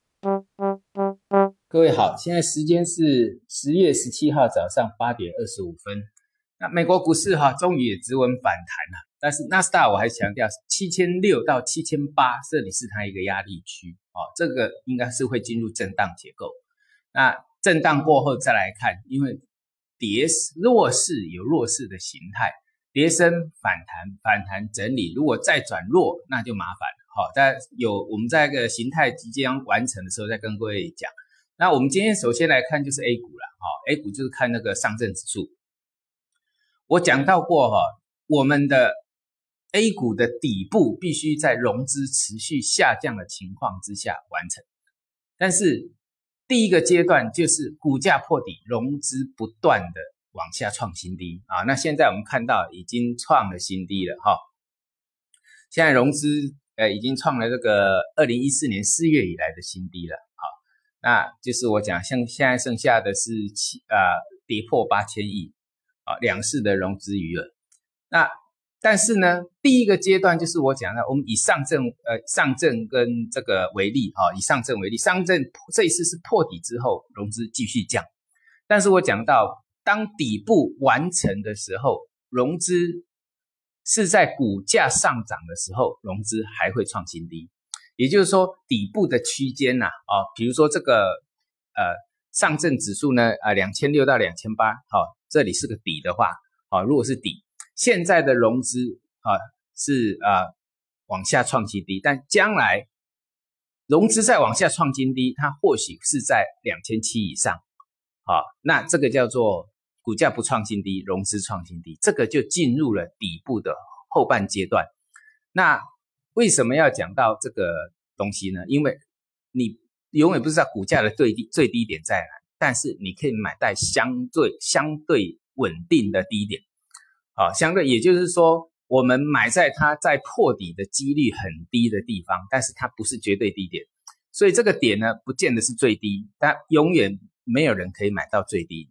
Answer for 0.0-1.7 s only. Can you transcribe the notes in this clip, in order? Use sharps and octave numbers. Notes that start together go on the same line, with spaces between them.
G3
G3
G3
G3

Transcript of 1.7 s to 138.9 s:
各位好，现在时间是十月十七号早上八点二十五分。那美国股市哈，终于也止稳反弹了。但是纳斯达我还强调七千六到七千八，这里是它一个压力区哦，这个应该是会进入震荡结构。那震荡过后再来看，因为跌弱势有弱势的形态，跌升反弹，反弹整理，如果再转弱，那就麻烦了。好，在有我们在一个形态即将完成的时候，再跟各位讲。那我们今天首先来看就是 A 股了，哈，A 股就是看那个上证指数。我讲到过哈，我们的 A 股的底部必须在融资持续下降的情况之下完成，但是第一个阶段就是股价破底，融资不断的往下创新低啊。那现在我们看到已经创了新低了哈，现在融资呃已经创了这个二零一四年四月以来的新低了。那就是我讲，像现在剩下的是七啊，跌破八千亿啊，两市的融资余额。那但是呢，第一个阶段就是我讲的，我们以上证呃上证跟这个为例啊，以上证为例，上证这一次是破底之后，融资继续降。但是我讲到，当底部完成的时候，融资是在股价上涨的时候，融资还会创新低。也就是说，底部的区间呐，啊，比如说这个呃上证指数呢，啊两千六到两千八，好，这里是个底的话，啊，如果是底，现在的融资啊是啊往下创新低，但将来融资再往下创新低，它或许是在两千七以上，啊，那这个叫做股价不创新低，融资创新低，这个就进入了底部的后半阶段，那。为什么要讲到这个东西呢？因为你永远不知道股价的最低最低点在哪，但是你可以买在相对相对稳定的低点，啊，相对也就是说，我们买在它在破底的几率很低的地方，但是它不是绝对低点，所以这个点呢，不见得是最低，但永远没有人可以买到最低。